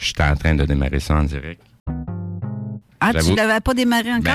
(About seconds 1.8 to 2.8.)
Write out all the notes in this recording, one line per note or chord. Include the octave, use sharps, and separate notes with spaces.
C#2 D#3 B3
G2 F3
A2 C3 G#3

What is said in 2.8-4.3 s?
Ah, tu l'avais pas démarré encore?